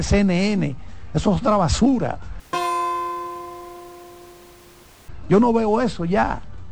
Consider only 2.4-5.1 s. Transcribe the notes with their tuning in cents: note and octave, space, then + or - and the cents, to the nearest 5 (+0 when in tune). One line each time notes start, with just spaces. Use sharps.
F4 +10 C5 -30